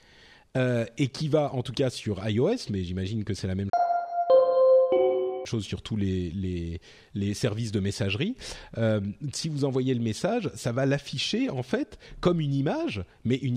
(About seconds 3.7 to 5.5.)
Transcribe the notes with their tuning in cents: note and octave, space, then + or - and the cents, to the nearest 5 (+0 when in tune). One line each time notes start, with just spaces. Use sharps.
F5 -5
C5 -5
F#4 +20